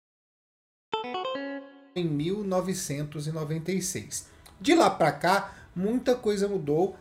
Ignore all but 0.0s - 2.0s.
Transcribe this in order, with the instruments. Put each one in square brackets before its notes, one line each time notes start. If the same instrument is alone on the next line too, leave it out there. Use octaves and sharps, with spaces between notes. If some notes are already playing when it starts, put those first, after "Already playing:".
[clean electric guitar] A4
B3
F#4
C5
C#4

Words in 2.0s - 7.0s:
em 1996. De lá para cá, muita coisa mudou.